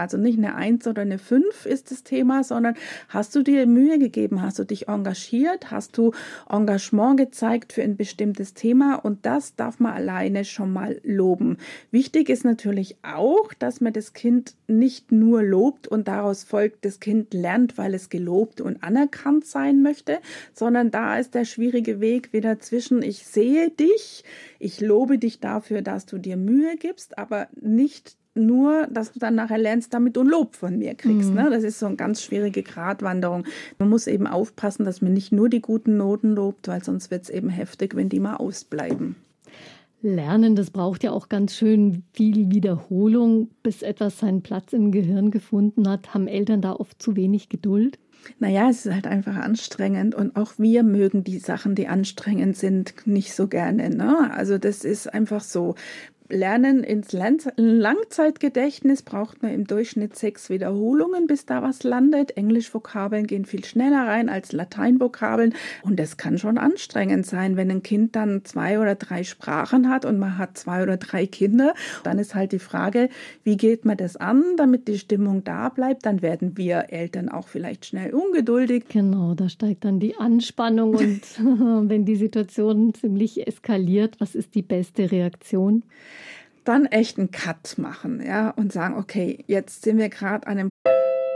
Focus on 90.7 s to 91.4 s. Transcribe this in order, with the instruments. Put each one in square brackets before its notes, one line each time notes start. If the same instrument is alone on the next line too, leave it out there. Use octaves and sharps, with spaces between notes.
[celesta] C5 [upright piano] E5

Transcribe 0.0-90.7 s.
Also nicht eine Eins oder eine Fünf ist das Thema, sondern hast du dir Mühe gegeben? Hast du dich engagiert? Hast du Engagement gezeigt für ein bestimmtes Thema? Und das darf man alleine schon mal loben. Wichtig ist natürlich auch, dass man das Kind nicht nur lobt und daraus folgt, das Kind lernt, weil es gelobt und anerkannt sein möchte, sondern da ist der schwierige Weg wieder zwischen ich sehe dich, ich lobe dich dafür, dass du dir Mühe gibst, aber nicht nur, dass du dann nachher lernst, damit du Lob von mir kriegst. Mhm. Ne? Das ist so eine ganz schwierige Gratwanderung. Man muss eben aufpassen, dass man nicht nur die guten Noten lobt, weil sonst wird es eben heftig, wenn die mal ausbleiben. Lernen, das braucht ja auch ganz schön viel Wiederholung, bis etwas seinen Platz im Gehirn gefunden hat. Haben Eltern da oft zu wenig Geduld? Naja, es ist halt einfach anstrengend und auch wir mögen die Sachen, die anstrengend sind, nicht so gerne. Ne? Also das ist einfach so. Lernen ins Langzeitgedächtnis braucht man im Durchschnitt sechs Wiederholungen, bis da was landet. Englischvokabeln gehen viel schneller rein als Lateinvokabeln. Und das kann schon anstrengend sein, wenn ein Kind dann zwei oder drei Sprachen hat und man hat zwei oder drei Kinder. Dann ist halt die Frage, wie geht man das an, damit die Stimmung da bleibt? Dann werden wir Eltern auch vielleicht schnell ungeduldig. Genau, da steigt dann die Anspannung und wenn die Situation ziemlich eskaliert, was ist die beste Reaktion? Dann echt einen Cut machen, ja, und sagen, okay, jetzt sind wir gerade an einem